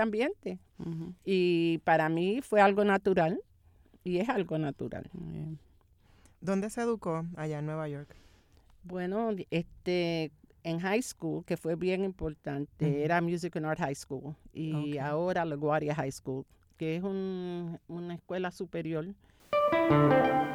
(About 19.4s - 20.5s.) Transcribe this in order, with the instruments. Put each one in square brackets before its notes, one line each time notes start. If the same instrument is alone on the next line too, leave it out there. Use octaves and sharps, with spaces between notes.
[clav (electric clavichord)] D5
E4
D3
C4
G5